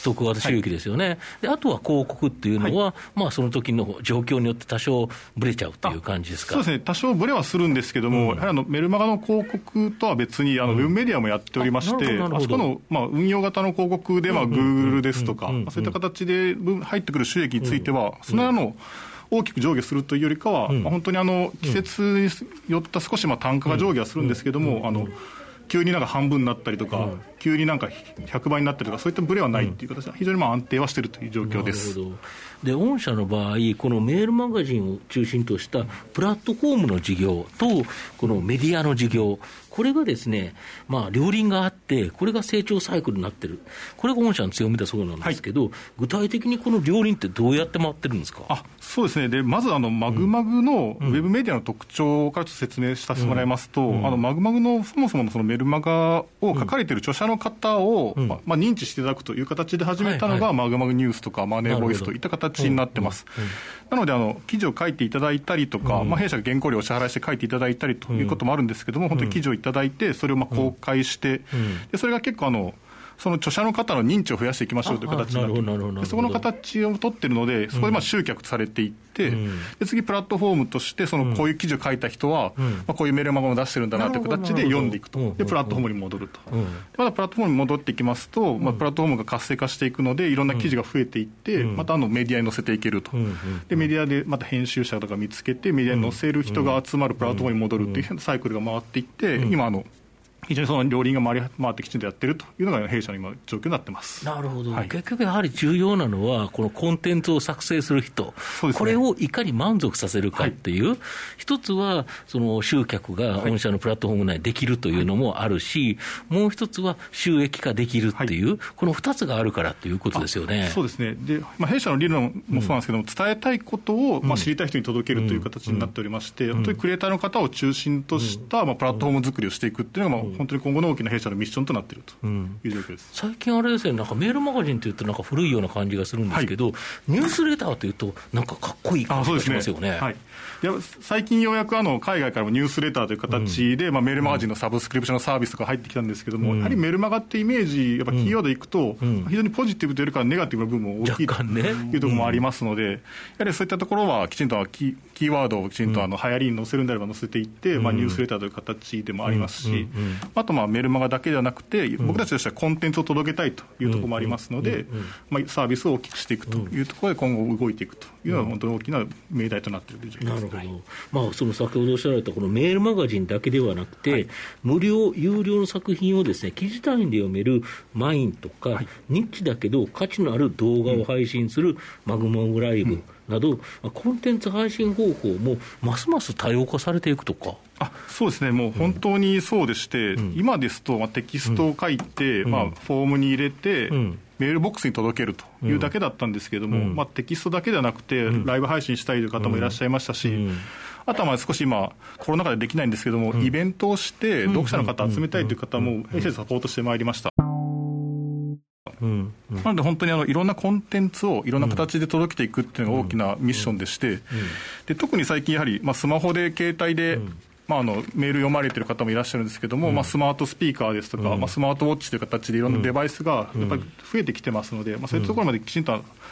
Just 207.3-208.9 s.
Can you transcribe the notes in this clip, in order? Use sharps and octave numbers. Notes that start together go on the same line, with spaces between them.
D3 C4